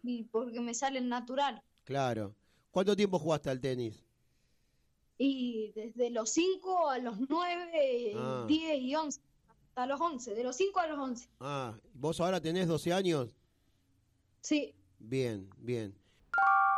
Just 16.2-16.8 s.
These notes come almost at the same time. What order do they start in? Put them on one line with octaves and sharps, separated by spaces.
F6 G5 C#6 D6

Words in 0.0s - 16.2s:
y porque me salen natural. claro. ¿Cuánto tiempo jugaste al tenis? Y desde los 5 a los 9, Ah. 10 y 11, hasta los 11, de los 5 a los 11. Ah, ¿vos ahora tenés 12 años? Sí, Bien, bien.